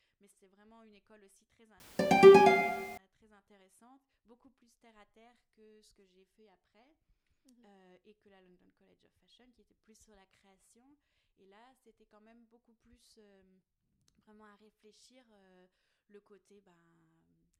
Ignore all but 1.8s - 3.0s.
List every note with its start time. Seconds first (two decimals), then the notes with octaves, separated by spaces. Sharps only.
1.99 D5
2.11 G5
2.23 G4
2.34 G#5
2.46 F5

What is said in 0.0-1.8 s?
mais c'est vraiment une école aussi très,